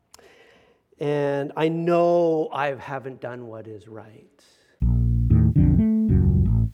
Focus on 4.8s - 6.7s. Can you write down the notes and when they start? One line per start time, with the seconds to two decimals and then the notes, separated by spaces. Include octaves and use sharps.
4.82 A#1
5.30 D#2 A2
5.56 B1 F2 D3
5.78 A3
6.09 D#1 C#2 F#2
6.45 A1